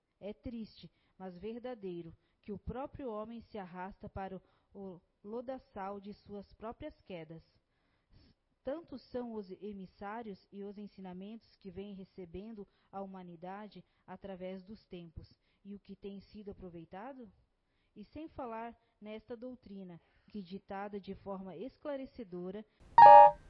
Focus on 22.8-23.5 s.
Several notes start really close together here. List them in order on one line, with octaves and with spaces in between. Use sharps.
A#5 G#5 D5